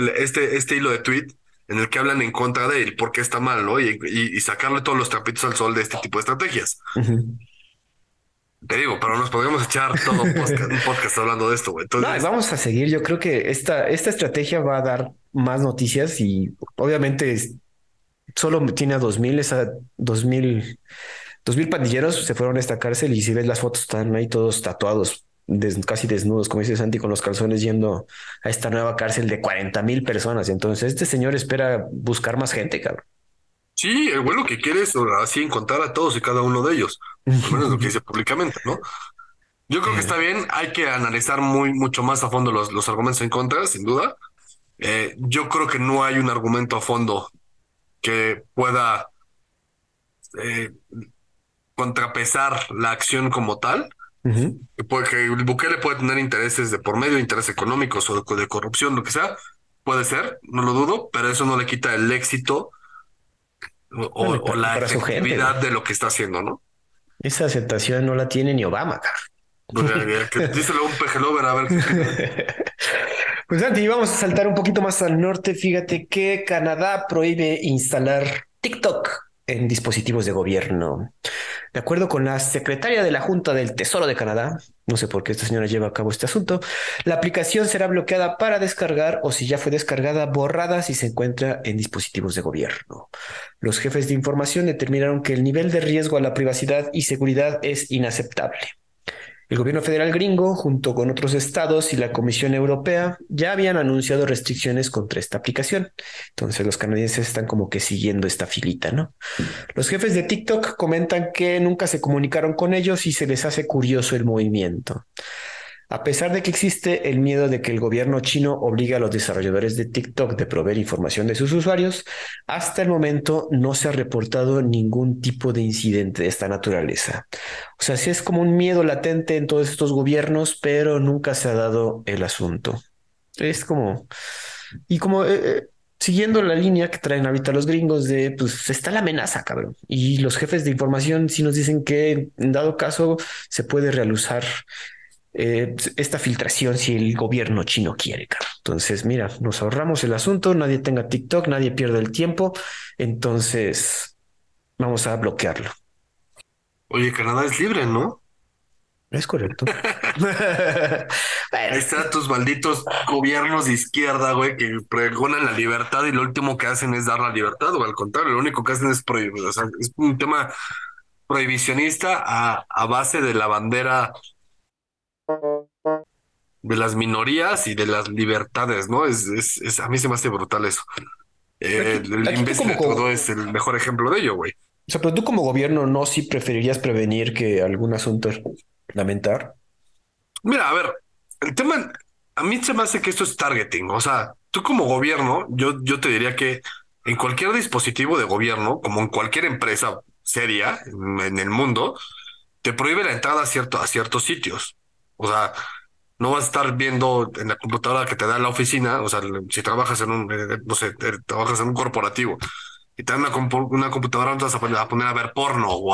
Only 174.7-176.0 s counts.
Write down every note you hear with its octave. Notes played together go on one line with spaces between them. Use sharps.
D#3
D3
D#3